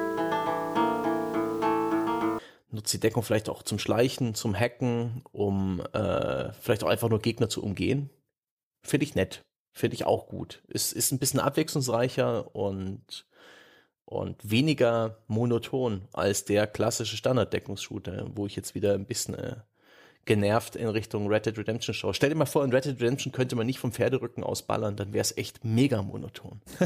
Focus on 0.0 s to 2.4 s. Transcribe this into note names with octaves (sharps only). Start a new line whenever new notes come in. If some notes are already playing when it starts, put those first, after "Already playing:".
Already playing: A2 G3 E4
E3
D4
E3
A2 A#3
E3
A2
E3 A3
A2
A#3
A2